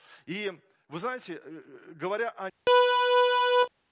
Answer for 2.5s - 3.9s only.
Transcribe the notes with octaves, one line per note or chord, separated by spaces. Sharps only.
B4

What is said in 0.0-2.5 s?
И вы знаете, э, говоря о